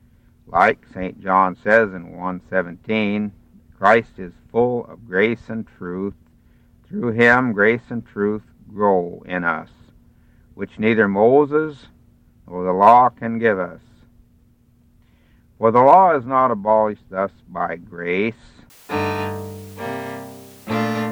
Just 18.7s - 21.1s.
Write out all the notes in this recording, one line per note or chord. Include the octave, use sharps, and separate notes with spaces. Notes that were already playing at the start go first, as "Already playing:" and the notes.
G2 D3 A3 D#4
C3 G3 A#3
A#2 A3 D4 F4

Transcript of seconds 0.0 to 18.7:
Like St. John says in 117, Christ is full of grace and truth. Through him, grace and truth grow in us, which neither Moses nor the law can give us. For the law is not abolished thus by grace,